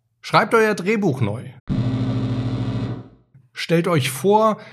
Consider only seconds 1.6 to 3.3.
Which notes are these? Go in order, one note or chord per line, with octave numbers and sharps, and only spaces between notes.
A1 B2 G#3 C4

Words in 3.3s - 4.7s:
Stellt euch vor,